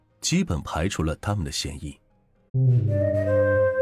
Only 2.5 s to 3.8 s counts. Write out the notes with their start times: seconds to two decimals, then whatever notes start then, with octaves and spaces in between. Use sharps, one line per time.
2.54 C3
2.66 B2
2.77 G#2
2.89 G2 D5
3.01 D#5
3.14 D#5
3.26 C5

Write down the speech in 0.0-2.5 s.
基本排除了他们的嫌疑。